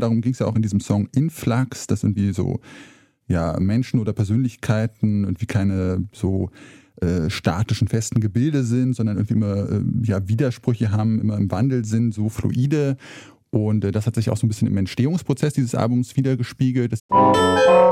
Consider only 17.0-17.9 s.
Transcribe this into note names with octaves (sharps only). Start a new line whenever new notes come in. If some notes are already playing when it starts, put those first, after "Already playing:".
G#2 C3 G3 B5
F#2 A4
C5 G#5 G6
F#3 F5 C6 D#7